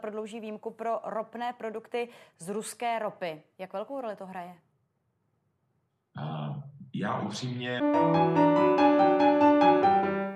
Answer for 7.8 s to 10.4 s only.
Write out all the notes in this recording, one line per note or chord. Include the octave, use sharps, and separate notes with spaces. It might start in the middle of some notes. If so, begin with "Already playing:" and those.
Already playing: D4
E3 A#5
F#3 G#5
D4 A#5
F#3 B5
D4 G#5
F#3 G5
D4 G#5
D4 A5
F#3 G#5
G3 G5
G3